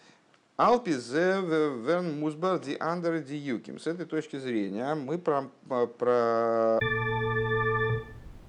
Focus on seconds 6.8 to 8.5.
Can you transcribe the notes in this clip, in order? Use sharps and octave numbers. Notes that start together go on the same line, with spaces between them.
A#2 A4 A5 D6 A6